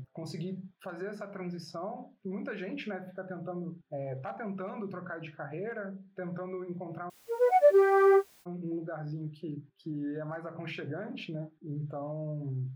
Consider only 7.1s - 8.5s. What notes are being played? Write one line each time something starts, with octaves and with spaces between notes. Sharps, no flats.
A#4
B4
F#5
D5
G4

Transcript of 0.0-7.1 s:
conseguir fazer essa transição muita gente, né, fica tentando, é, tá tentando trocar de carreira, tentando encontrar